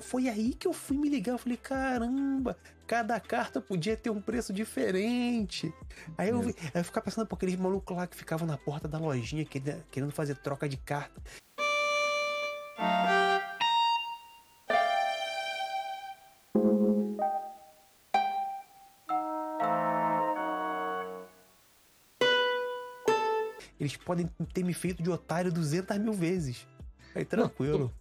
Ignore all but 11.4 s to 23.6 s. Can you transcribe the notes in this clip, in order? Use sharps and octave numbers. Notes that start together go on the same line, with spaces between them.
D5
F#3 A3 D#4 F5
G4 G5
A#5
D5 E5 F5 G5
G#3 A3 E4 F#4 G#4 C5
D#5 G5
G5
D#4 F#5 E6
E3 A3 A4 C5 F5 A#5 E6
F#2 C#5 F#5
B4
A4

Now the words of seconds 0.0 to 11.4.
Foi aí que eu fui me ligar. Eu falei, caramba, cada carta podia ter um preço diferente. Aí eu, aí eu ficava pensando, pô, aqueles malucos lá que ficavam na porta da lojinha querendo fazer troca de carta.